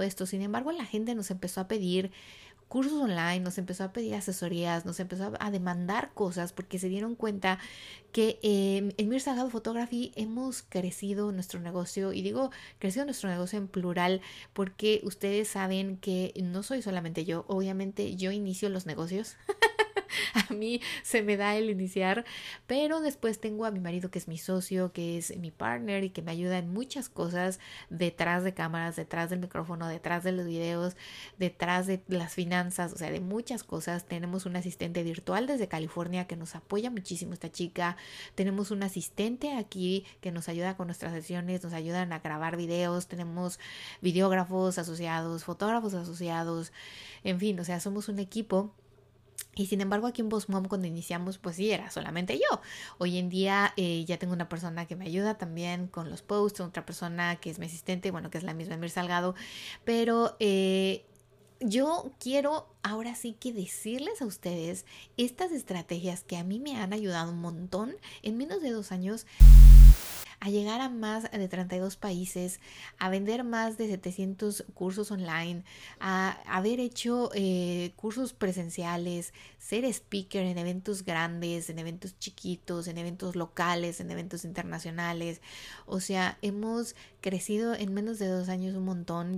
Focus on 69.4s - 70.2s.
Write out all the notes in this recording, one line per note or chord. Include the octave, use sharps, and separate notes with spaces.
F1